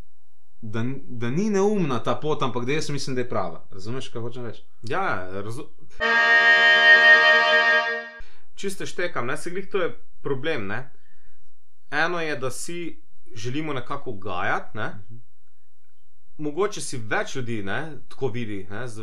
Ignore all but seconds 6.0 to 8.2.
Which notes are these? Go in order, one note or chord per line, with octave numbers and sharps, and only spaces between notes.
A#3 D#5